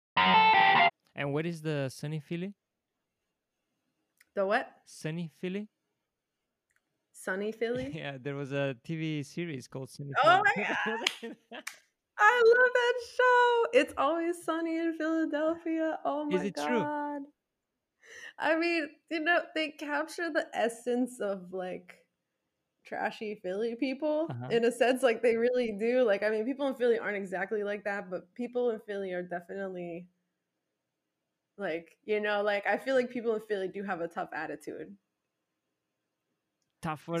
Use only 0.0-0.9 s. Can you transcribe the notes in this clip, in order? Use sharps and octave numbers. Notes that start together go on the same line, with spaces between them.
F#2
A4
E2 G4
D#2 F5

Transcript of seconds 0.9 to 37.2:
And what is the Sunny Philly? The what? Sunny Philly? Sunny Philly? yeah, there was a TV series called Sunny Oh Philly. I love that show. It's always sunny in Philadelphia. Oh my god. Is it true? god. I mean, you know, they capture the essence of like trashy Philly people Uh-huh. in a sense like they really do. Like I mean, people in Philly aren't exactly like that, but people in Philly are definitely like, you know, like I feel like people in Philly do have a tough attitude. Tougher